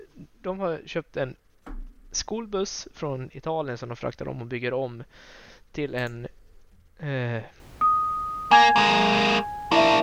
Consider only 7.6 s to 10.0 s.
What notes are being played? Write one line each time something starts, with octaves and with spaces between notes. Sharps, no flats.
D#6
A#3 G#5 G#6
G#3 A#3
A#3 D4 E4 E5